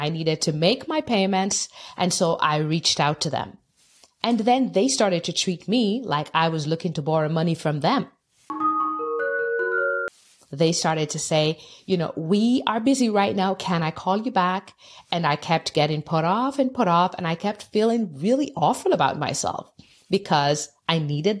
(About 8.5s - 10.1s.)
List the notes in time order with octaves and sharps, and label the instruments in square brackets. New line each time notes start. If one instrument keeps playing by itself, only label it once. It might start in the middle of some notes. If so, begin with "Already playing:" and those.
Already playing: [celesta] D#4 C#6
D#4 D#6
D#4 C#6
A#4
C#5 F#6
A#4 F#6
F#4 F#6
F6
C#5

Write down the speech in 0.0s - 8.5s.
I needed to make my payments. And so I reached out to them. And then they started to treat me like I was looking to borrow money from them